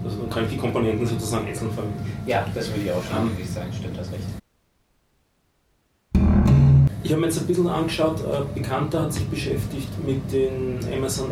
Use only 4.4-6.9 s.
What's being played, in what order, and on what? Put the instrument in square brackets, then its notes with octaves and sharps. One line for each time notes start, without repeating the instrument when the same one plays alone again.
[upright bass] D#1 G#3
D#2 C#3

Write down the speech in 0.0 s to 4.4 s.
Also dann kann ich die Komponenten sozusagen einzeln verwenden. Ja, das würde ich auch schon Ähm, möglich sein, stimmt das recht.